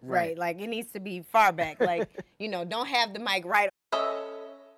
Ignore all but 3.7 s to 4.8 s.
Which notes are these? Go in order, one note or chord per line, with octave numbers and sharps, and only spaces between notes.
C#4 A4 D#5 E5